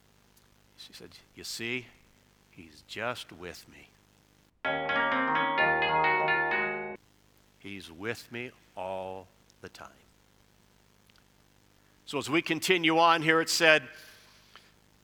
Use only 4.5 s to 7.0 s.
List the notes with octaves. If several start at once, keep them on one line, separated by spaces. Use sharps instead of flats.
D#2 C#4
C#4
A#3
C4
D#3
C#4
D#2 F4
G#4
D#3
F#4
D#2
F4
G#3 F#4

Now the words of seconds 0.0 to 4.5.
She said, You see, he's just with me.